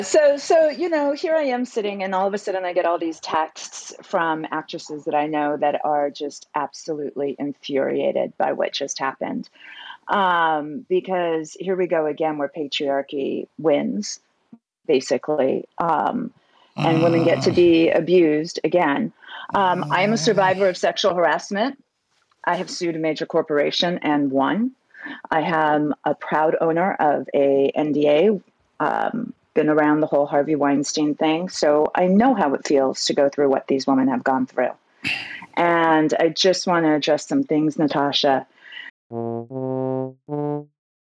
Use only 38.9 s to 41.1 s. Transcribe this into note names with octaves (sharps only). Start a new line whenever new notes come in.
A#2
C3
D3